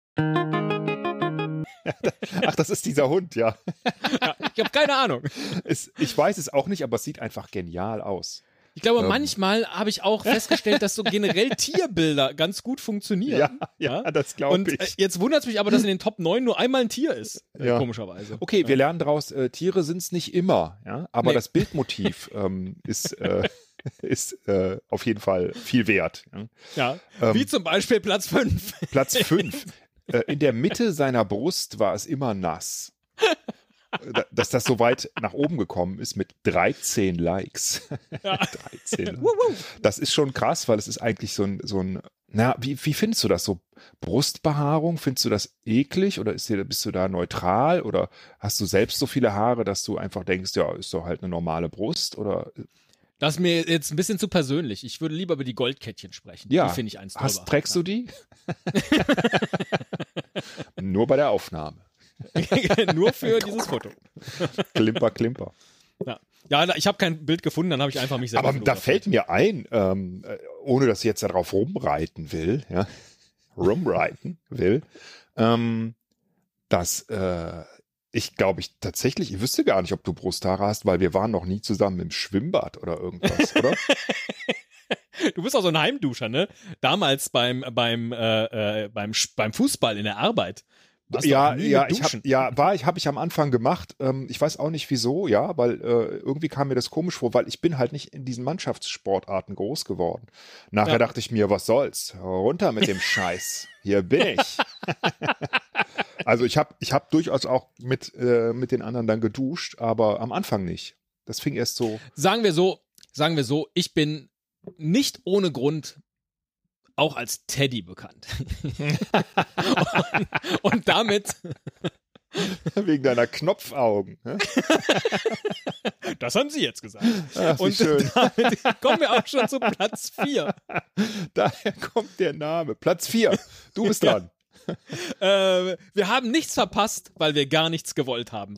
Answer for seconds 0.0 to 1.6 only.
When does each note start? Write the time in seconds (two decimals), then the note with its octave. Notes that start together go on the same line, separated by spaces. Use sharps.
0.18 D#3
0.36 F4
0.53 G#3 F4
0.70 G#4
0.87 C#4 G#4
1.05 F4
1.21 D#3 F4
1.39 G#4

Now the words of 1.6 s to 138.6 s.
Ach, das ist dieser Hund, ja. ja ich habe keine Ahnung. Es, ich weiß es auch nicht, aber es sieht einfach genial aus. Ich glaube, ähm. manchmal habe ich auch festgestellt, dass so generell Tierbilder ganz gut funktionieren. Ja, ja, ja? das glaube ich. Und äh, jetzt wundert es mich aber, dass in den Top 9 nur einmal ein Tier ist, äh, ja. komischerweise. Okay, ja. wir lernen daraus, äh, Tiere sind es nicht immer, ja, aber nee. das Bildmotiv ähm, ist äh, ist äh, auf jeden Fall viel wert. Ja, ja ähm, wie zum Beispiel Platz 5. Platz 5. äh, in der Mitte seiner Brust war es immer nass dass das so weit nach oben gekommen ist mit 13 Likes. Ja. 13. Das ist schon krass, weil es ist eigentlich so ein, so ein, na, wie, wie findest du das? So Brustbehaarung, findest du das eklig oder ist dir, bist du da neutral oder hast du selbst so viele Haare, dass du einfach denkst, ja, ist doch halt eine normale Brust oder? Das ist mir jetzt ein bisschen zu persönlich. Ich würde lieber über die Goldkettchen sprechen. Ja. Die finde ich eins Hast, Trägst du die? Nur bei der Aufnahme. Nur für dieses Foto. Klimper, klimper. Ja, ja ich habe kein Bild gefunden, dann habe ich einfach mich selber. Aber da fällt mir ein, ähm, äh, ohne dass ich jetzt darauf rumreiten will, ja, rumreiten will, ähm, dass äh, ich glaube ich tatsächlich, ich wüsste gar nicht, ob du Brusthaare hast, weil wir waren noch nie zusammen im Schwimmbad oder irgendwas, oder? Du bist auch so ein Heimduscher, ne? Damals beim beim äh, äh, beim beim Fußball in der Arbeit ja, ja, ich hab, ja, war ich, habe ich am Anfang gemacht. Ähm, ich weiß auch nicht wieso, ja, weil äh, irgendwie kam mir das komisch vor, weil ich bin halt nicht in diesen Mannschaftssportarten groß geworden. Nachher ja. dachte ich mir, was soll's, runter mit dem Scheiß. Hier bin ich. also ich habe, ich habe durchaus auch mit äh, mit den anderen dann geduscht, aber am Anfang nicht. Das fing erst so. Sagen wir so, sagen wir so, ich bin nicht ohne Grund auch als Teddy bekannt. und, und, damit. Wegen deiner Knopfaugen. Ne? Das haben Sie jetzt gesagt. Ach, und schön. damit kommen wir auch schon zu Platz 4. Daher kommt der Name. Platz 4. Du bist dran. Äh, wir haben nichts verpasst, weil wir gar nichts gewollt haben.